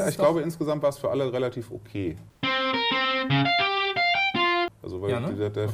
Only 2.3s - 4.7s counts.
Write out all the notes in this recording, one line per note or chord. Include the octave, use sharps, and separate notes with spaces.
C4
A#4
C4
C#3
F5
G4
F5
G5
F4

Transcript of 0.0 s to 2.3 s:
Nee, ich glaube, insgesamt war es für alle relativ okay.